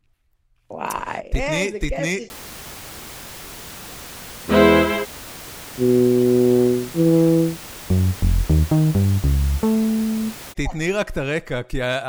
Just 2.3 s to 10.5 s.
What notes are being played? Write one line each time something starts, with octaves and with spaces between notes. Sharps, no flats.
E2 G#3 E4 C5
B2
E3
F#2
F1
D#2
D#3
G2
C#2
A3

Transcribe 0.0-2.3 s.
וואי, איזה כיף.